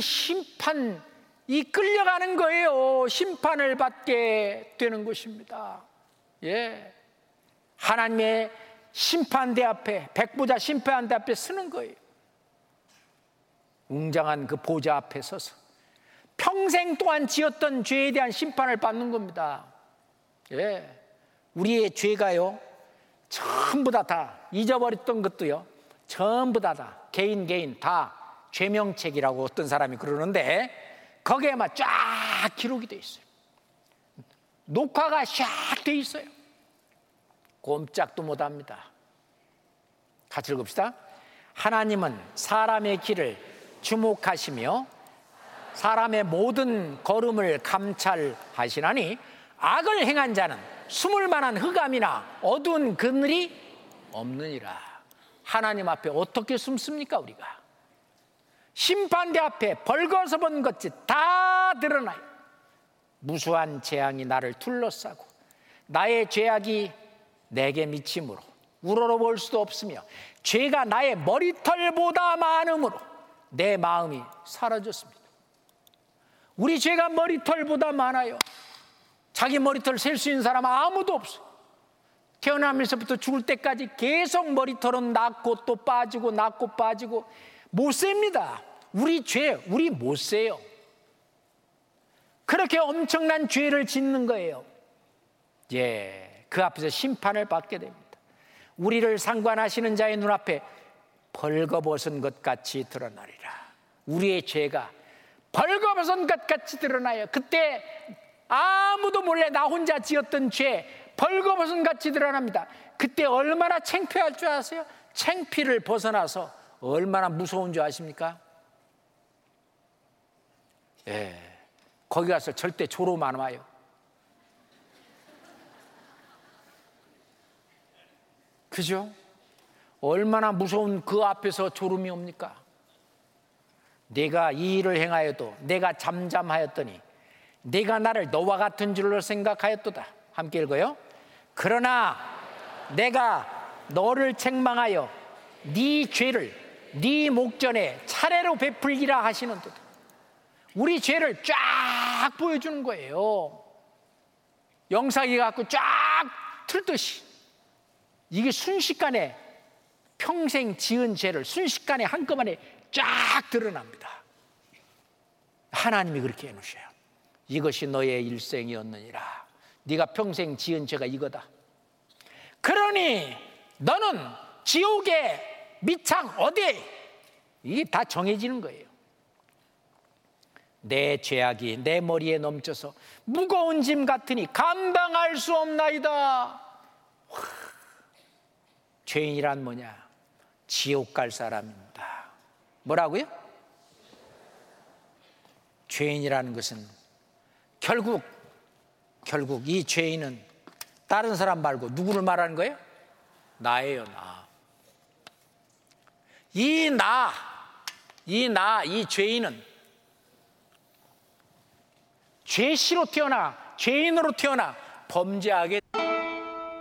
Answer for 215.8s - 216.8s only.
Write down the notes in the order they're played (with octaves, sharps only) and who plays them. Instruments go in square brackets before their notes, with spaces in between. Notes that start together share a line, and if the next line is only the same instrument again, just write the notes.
[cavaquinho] E4 A4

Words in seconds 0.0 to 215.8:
심판, 이 끌려가는 거예요. 심판을 받게 되는 것입니다. 예. 하나님의 심판대 앞에, 백보자 심판대 앞에 서는 거예요. 웅장한 그 보좌 앞에 서서 평생 동안 지었던 죄에 대한 심판을 받는 겁니다. 예. 우리의 죄가요, 전부 다다 잊어버렸던 것도요, 전부 다다 개인 개인 다 죄명책이라고 어떤 사람이 그러는데 거기에만 쫙 기록이 돼 있어요. 녹화가 샥돼 있어요. 꼼짝도 못 합니다. 같이 읽읍시다. 하나님은 사람의 길을 주목하시며 사람의 모든 걸음을 감찰하시나니 악을 행한 자는 숨을 만한 흑암이나 어두운 그늘이 없느니라. 하나님 앞에 어떻게 숨습니까, 우리가? 심판대 앞에 벌거서 본 것이 다 드러나요. 무수한 재앙이 나를 둘러싸고 나의 죄악이 내게 미침으로 우러러볼 수도 없으며 죄가 나의 머리털보다 많음으로 내 마음이 사라졌습니다. 우리 죄가 머리털보다 많아요. 자기 머리털 셀수 있는 사람 아무도 없어. 태어나면서부터 죽을 때까지 계속 머리털은 낳고 또 빠지고 낳고 빠지고 못 셉니다. 우리 죄, 우리 못 세요. 그렇게 엄청난 죄를 짓는 거예요. 예, 그 앞에서 심판을 받게 됩니다. 우리를 상관하시는 자의 눈앞에 벌거벗은 것 같이 드러나리라. 우리의 죄가 벌거벗은 것 같이 드러나요. 그때 아무도 몰래 나 혼자 지었던 죄 벌거벗은 같이 드러납니다. 그때 얼마나 창피할 줄 아세요? 창피를 벗어나서 얼마나 무서운 줄 아십니까? 예. 거기 가서 절대 조로 안 와요. 그죠? 얼마나 무서운 그 앞에서 졸음이 옵니까? 내가 이 일을 행하여도 내가 잠잠하였더니 내가 나를 너와 같은 줄로 생각하였도다. 함께 읽어요. 그러나 내가 너를 책망하여 네 죄를 네 목전에 차례로 베풀기라 하시는도다. 우리 죄를 쫙 보여주는 거예요. 영상이 갖고 쫙 틀듯이 이게 순식간에 평생 지은 죄를 순식간에 한꺼번에 쫙 드러납니다. 하나님이 그렇게 해놓으셔요. 이것이 너의 일생이었느니라. 네가 평생 지은 죄가 이거다. 그러니 너는 지옥의 밑창 어디? 이게 다 정해지는 거예요. 내 죄악이 내 머리에 넘쳐서 무거운 짐 같으니 감당할 수 없나이다. 와, 죄인이란 뭐냐? 지옥 갈 사람입니다. 뭐라고요? 죄인이라는 것은 결국 결국 이 죄인은 다른 사람 말고 누구를 말하는 거예요? 나예요, 나. 이 나, 이 나, 이 죄인은 죄시로 태어나, 죄인으로 태어나 범죄하게